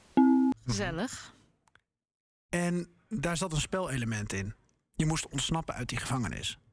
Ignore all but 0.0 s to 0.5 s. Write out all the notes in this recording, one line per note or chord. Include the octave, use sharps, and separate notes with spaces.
C4